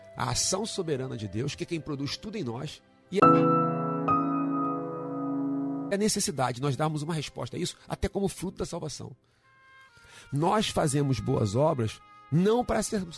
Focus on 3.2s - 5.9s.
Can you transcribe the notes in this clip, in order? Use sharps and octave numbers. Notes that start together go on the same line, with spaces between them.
C#3 E3 B3 E6
D#6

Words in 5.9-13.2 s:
a necessidade de nós darmos uma resposta a isso, até como fruto da salvação. Nós fazemos boas obras não para sermos